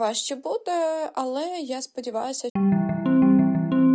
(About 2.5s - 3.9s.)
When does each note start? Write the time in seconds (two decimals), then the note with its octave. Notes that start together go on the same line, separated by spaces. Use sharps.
2.55 G3
2.72 E3
2.89 E3
3.06 C4
3.22 G3
3.39 E3
3.55 E3
3.72 C4